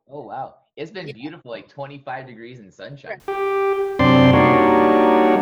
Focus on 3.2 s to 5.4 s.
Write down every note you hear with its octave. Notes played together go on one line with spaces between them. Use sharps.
G4
F#2 C3 C4 D4 D5 C6
G3 A#3 D4 D#4 F#4 C#5